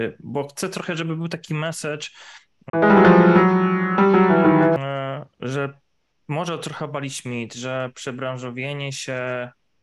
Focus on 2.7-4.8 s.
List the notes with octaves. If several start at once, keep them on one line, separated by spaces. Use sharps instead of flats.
E3
G#3
G3
F#3
F3
F#3
G3
F#3
E3
D#3
E3